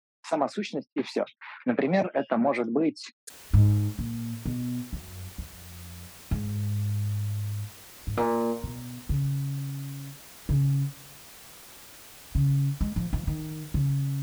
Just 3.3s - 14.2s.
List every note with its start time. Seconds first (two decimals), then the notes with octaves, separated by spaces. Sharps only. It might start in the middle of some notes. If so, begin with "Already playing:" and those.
3.53 G#2
3.99 A#2
4.46 B2
4.93 F#2
5.38 F2
6.31 G#2
8.07 G#2
8.17 A#2
8.63 B2
9.09 C#3
10.49 C#3
12.35 C#3
12.81 G#3
12.96 F3
13.13 F3
13.27 D#3
13.74 C#3